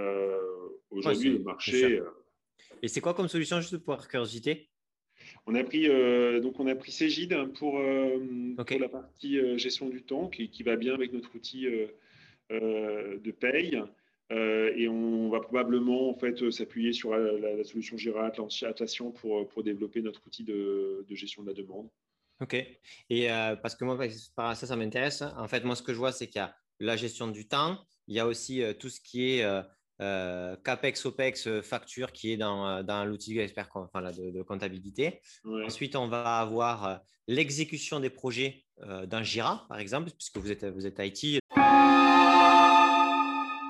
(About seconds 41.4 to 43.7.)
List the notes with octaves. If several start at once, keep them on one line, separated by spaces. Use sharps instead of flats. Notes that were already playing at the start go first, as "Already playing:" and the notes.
C4 C#4 F4 G#5 A5 D#6